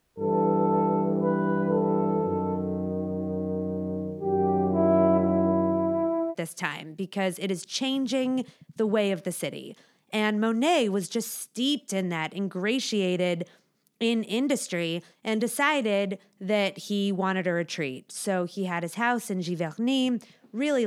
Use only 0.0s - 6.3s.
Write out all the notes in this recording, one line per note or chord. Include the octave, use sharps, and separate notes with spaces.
G2 E3 A4
B4
A4
F#2 D#3
F#2 D#3 G4
E4
E4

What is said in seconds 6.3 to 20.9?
this time because it is changing the way of the city. And Monet was just steeped in that, ingratiated in industry, and decided that he wanted a retreat. So he had his house in Giverny, really